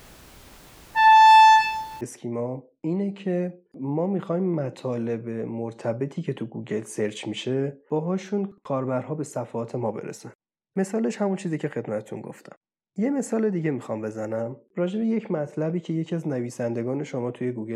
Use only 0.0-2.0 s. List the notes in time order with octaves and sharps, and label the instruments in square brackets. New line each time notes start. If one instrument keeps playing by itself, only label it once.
[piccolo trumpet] A5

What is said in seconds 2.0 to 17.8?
schema اینه که ما می‌خوایم مطالب مرتبطی که تو گوگل search میشه باهاشون کاربرها به صفحات ما برسن. مثالش همون چیزی که خدمتتون گفتم. یه مثال دیگه می‌خوام بزنم. راجع به یک مطلبی که یکی از نویسندگان شما توی گوگل